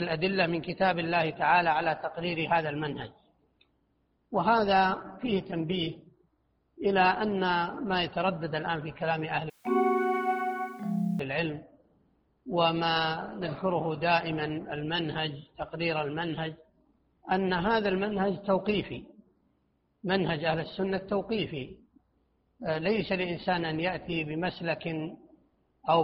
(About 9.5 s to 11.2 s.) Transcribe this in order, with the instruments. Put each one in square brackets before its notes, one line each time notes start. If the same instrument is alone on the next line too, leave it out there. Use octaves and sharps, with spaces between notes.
[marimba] A#3 C4 G4 [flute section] F#4 F#5
[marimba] F3 G#3